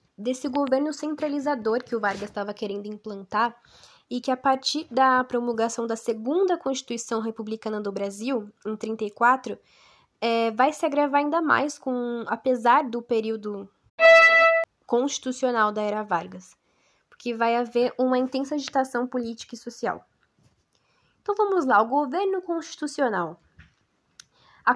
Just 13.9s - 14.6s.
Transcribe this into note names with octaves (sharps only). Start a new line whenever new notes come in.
E5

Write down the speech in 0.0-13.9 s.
desse governo centralizador que o Vargas estava querendo implantar e que a partir da promulgação da segunda Constituição Republicana do Brasil, em 34, é, vai se agravar ainda mais com, apesar do período